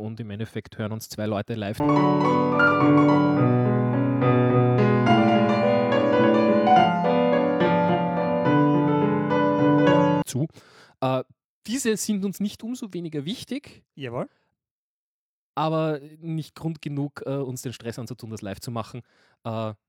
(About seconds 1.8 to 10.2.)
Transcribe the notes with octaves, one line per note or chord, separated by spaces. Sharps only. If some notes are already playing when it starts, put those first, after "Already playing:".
Already playing: D3 A5
C#6
F#3 B5
B5
B3 C#6
D4 D6
F6
D6
D3 C#6
C#6
F#3 B5
B2
G#3
C#4
B2
B2
G#3
A2 F5
D5
F5
G#3
D5
B3
D4 C#5
B4
A2 C#5
D5
G#3
F#5
F3 F5
B3 D5
D4 C#5
F3 D5
F3 F5
B3 D5
D3 B4
F3
A4
G#3
D4 B4
D3 B4
B4
F3 C#5